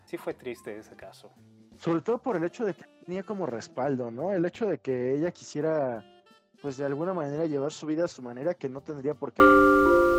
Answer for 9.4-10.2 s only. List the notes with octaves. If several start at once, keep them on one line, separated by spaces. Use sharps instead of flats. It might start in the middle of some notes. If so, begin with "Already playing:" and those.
Already playing: D4 G4 C5 D6 F6
F4 C5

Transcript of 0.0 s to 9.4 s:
Sí fue triste ese caso. Sobre todo por el hecho de que tenía como respaldo, ¿no? El hecho de que ella quisiera, pues de alguna manera llevar su vida a su manera, que no tendría por qué